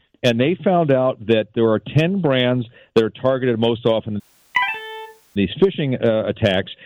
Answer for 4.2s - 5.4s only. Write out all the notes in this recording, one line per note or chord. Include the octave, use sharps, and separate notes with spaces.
B5
G5
A5
A4